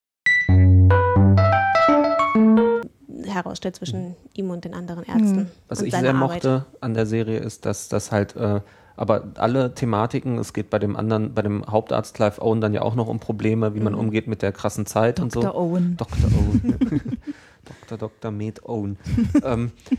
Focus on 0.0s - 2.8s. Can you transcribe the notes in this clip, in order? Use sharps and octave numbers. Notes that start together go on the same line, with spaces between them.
B6
F#2
B4
G2
E5
G5
E5
D4
E5
C#6
A3
A#4